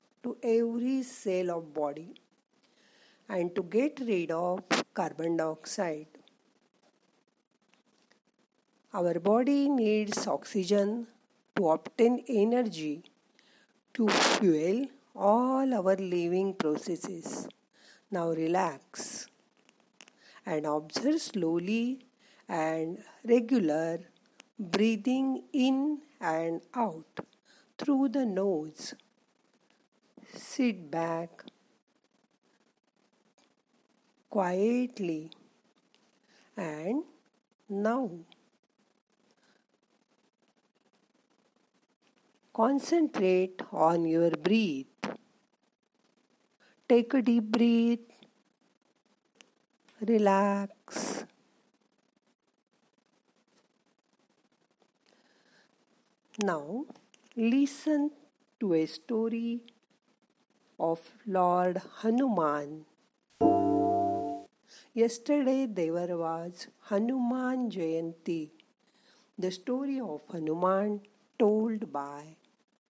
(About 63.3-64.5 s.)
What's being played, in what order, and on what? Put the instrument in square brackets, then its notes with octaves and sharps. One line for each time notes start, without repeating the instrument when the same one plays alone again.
[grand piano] G2 G3 E4 [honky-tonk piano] D4 A4 [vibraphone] F5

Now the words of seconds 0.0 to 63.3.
to every cell of body and to get rid of carbon dioxide. Our body needs oxygen to obtain energy to fuel all our living processes. Now relax and observe slowly and regular breathing in and out through the nose. Sit back quietly. And now concentrate on your breath. Take a deep breath. Relax. Now listen to a story of Lord Hanuman.